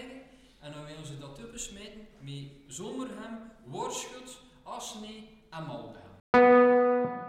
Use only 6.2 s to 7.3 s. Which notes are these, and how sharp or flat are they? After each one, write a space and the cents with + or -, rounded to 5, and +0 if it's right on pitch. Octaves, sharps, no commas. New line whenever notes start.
B3 -5